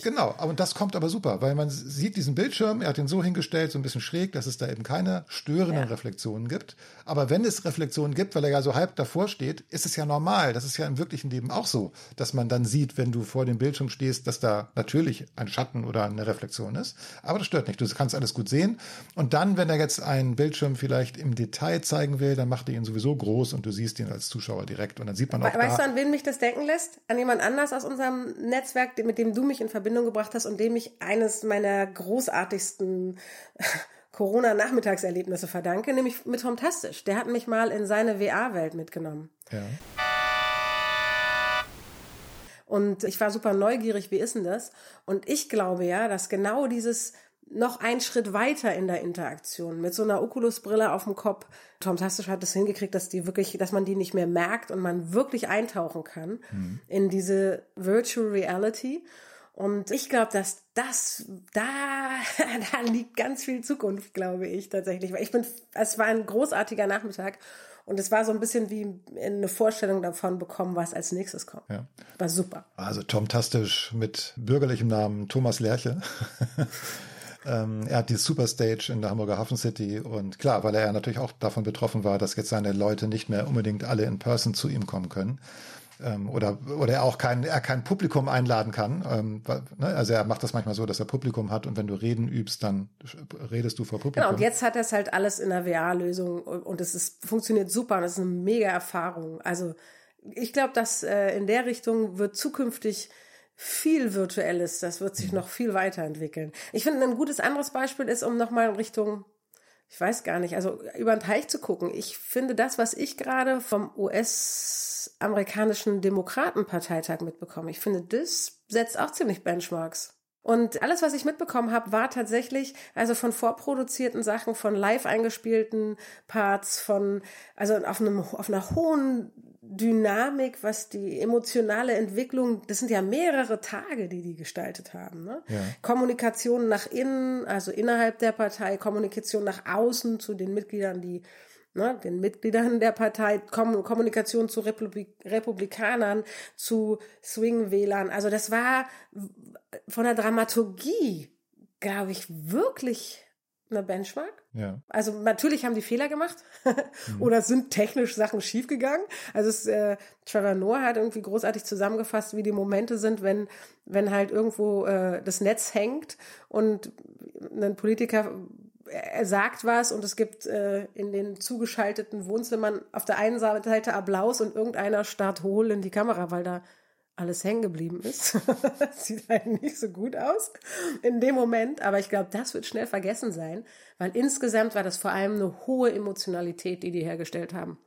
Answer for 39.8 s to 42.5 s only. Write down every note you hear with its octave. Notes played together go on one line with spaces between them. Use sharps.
D5 D#5 F#5 A5 B5 D6